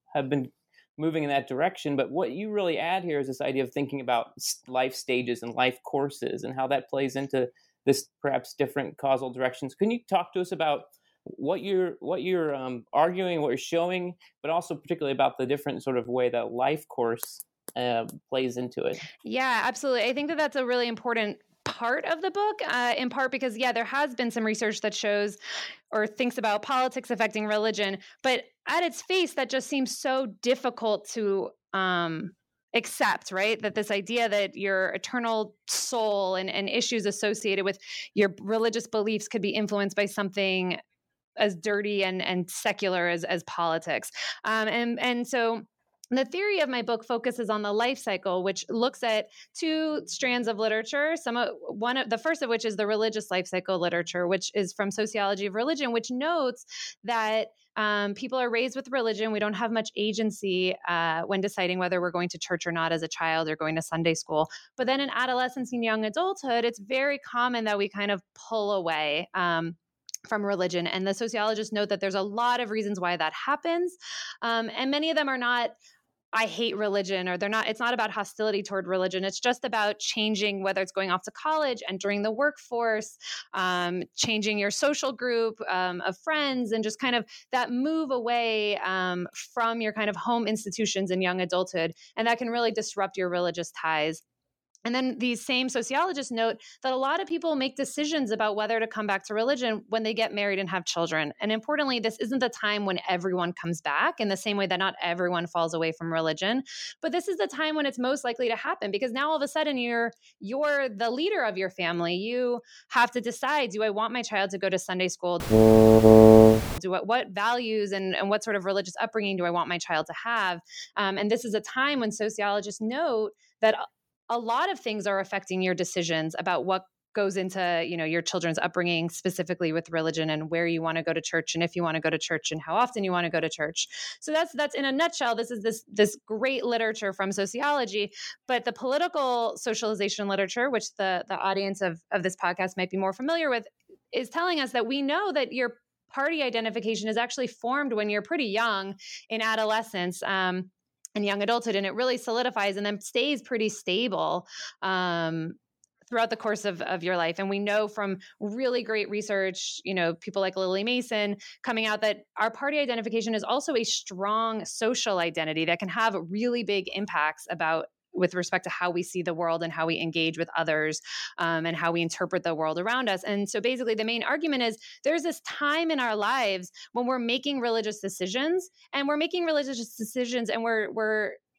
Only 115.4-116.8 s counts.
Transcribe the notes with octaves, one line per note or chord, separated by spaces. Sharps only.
A2
A2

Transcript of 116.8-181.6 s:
Do I, what values and, and what sort of religious upbringing do I want my child to have? Um, and this is a time when sociologists note that a lot of things are affecting your decisions about what goes into you know your children's upbringing specifically with religion and where you want to go to church and if you want to go to church and how often you want to go to church. So that's that's in a nutshell this is this this great literature from sociology but the political socialization literature which the the audience of of this podcast might be more familiar with is telling us that we know that your party identification is actually formed when you're pretty young in adolescence. Um, and young adulthood and it really solidifies and then stays pretty stable um, throughout the course of, of your life. And we know from really great research you know people like lily mason coming out that our party identification is also a strong social identity that can have really big impacts about with respect to how we see the world and how we engage with others um, and how we interpret the world around us. And so basically, the main argument is there's this time in our lives when we're making religious decisions and we're making religious decisions and we're, we're,